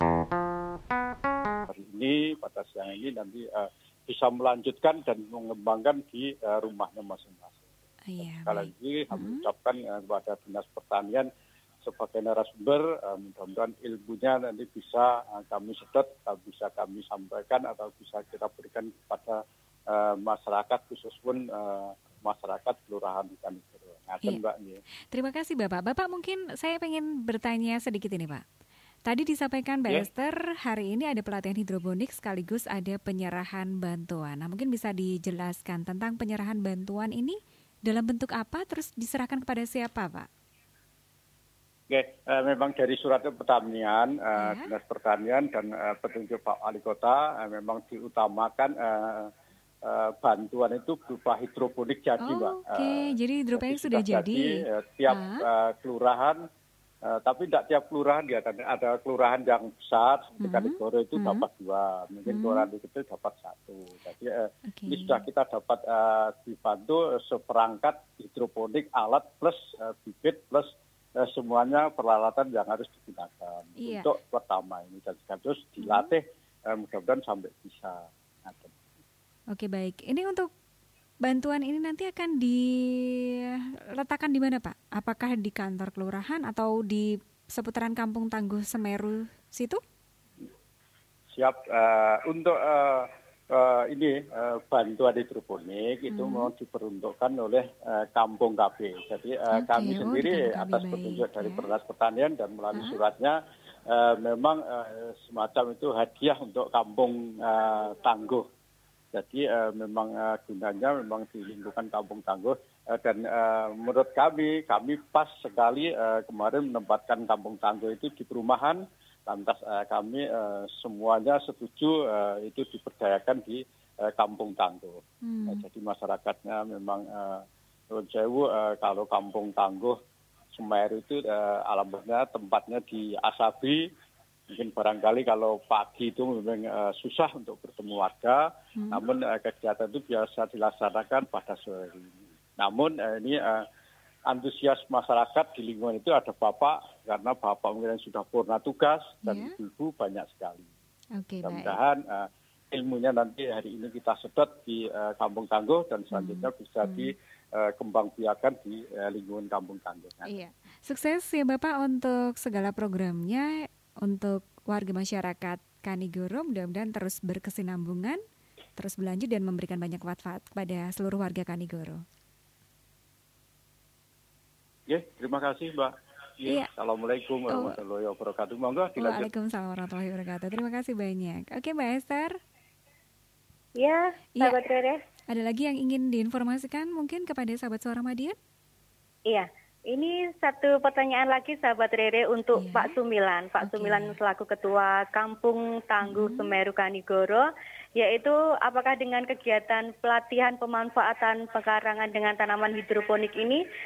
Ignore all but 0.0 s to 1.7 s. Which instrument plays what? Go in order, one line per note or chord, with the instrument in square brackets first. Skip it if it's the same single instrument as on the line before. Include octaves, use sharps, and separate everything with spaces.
[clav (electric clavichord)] E2
F3
B3
C#4
G#3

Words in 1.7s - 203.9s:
hari ini, pada siang ini nanti uh, bisa melanjutkan dan mengembangkan di uh, rumahnya masing-masing. Oh, iya, Sekali lagi kami hmm. ucapkan uh, kepada Dinas Pertanian sebagai narasumber, uh, mudah-mudahan ilmunya nanti bisa uh, kami sedot, uh, bisa kami sampaikan atau bisa kita berikan kepada uh, masyarakat khusus pun uh, masyarakat Kelurahan Kanigoro. Iya. Mbak. Terima kasih Bapak. Bapak mungkin saya ingin bertanya sedikit ini Pak. Tadi disampaikan Mbak yeah. Esther, hari ini ada pelatihan hidroponik sekaligus ada penyerahan bantuan. Nah mungkin bisa dijelaskan tentang penyerahan bantuan ini dalam bentuk apa, terus diserahkan kepada siapa Pak? Oke, uh, memang dari surat pertanian, uh, yeah. dinas pertanian dan uh, petunjuk Pak Wali Kota uh, memang diutamakan uh, uh, bantuan itu berupa hidroponik jadi, oh, Mbak. Oke, okay. uh, jadi hidroponik sudah, sudah jadi. jadi uh, tiap uh, kelurahan, uh, tapi tidak tiap kelurahan ya, ada kelurahan yang besar seperti mm -hmm. itu mm dapat dua, mungkin mm -hmm. kelurahan kecil dapat satu. Jadi uh, okay. ini sudah kita dapat uh, dibantu seperangkat hidroponik alat plus uh, bibit plus uh, semuanya peralatan yang harus digunakan yeah. untuk pertama ini dan sekaligus dilatih mm -hmm. uh, mudah-mudahan sampai bisa. Oke baik, ini untuk bantuan ini nanti akan diletakkan di mana Pak? Apakah di kantor kelurahan atau di seputaran Kampung Tangguh Semeru situ? Siap uh, untuk uh, uh, ini uh, bantuan hidroponik hmm. itu mau diperuntukkan oleh uh, Kampung KB. Jadi uh, okay. kami oh, sendiri oh, atas petunjuk dari ya. Pertanian dan melalui huh? suratnya uh, memang uh, semacam itu hadiah untuk Kampung uh, Tangguh. Jadi uh, memang uh, gunanya memang di lingkungan Kampung Tangguh uh, dan uh, menurut kami kami pas sekali uh, kemarin menempatkan Kampung Tangguh itu di perumahan lantas uh, kami uh, semuanya setuju uh, itu diperdayakan di uh, Kampung Tangguh. Hmm. Uh, jadi masyarakatnya memang uh, Sewu uh, kalau Kampung Tangguh Semeru itu uh, alamatnya tempatnya di Asabi. Mungkin barangkali kalau pagi itu memang uh, susah untuk bertemu warga, hmm. namun uh, kegiatan itu biasa dilaksanakan pada sore. Namun uh, ini uh, antusias masyarakat di lingkungan itu ada bapak karena bapak mungkin sudah purna tugas dan yeah. ibu banyak sekali. Okay, Mudah-mudahan uh, ilmunya nanti hari ini kita sedot di uh, Kampung Tangguh dan selanjutnya hmm. bisa hmm. dikembangbiakan uh, di uh, lingkungan Kampung Tangguh. Iya. Sukses ya Bapak untuk segala programnya untuk warga masyarakat Kanigoro mudah-mudahan terus berkesinambungan, terus berlanjut dan memberikan banyak manfaat kepada seluruh warga Kanigoro. Ya, terima kasih Mbak. Ya, iya. Assalamualaikum oh. warahmatullahi wabarakatuh. Monggo dilanjut. Waalaikumsalam warahmatullahi wabarakatuh. Terima kasih banyak. Oke, Mbak Esther. Ya, sahabat ya. Rere. Ada lagi yang ingin diinformasikan mungkin kepada sahabat suara Madiun? Iya. Ini satu pertanyaan lagi sahabat Rere untuk iya. Pak Sumilan. Pak okay. Sumilan selaku Ketua Kampung Tangguh hmm. Semeru Kanigoro yaitu apakah dengan kegiatan pelatihan pemanfaatan pekarangan dengan tanaman hidroponik ini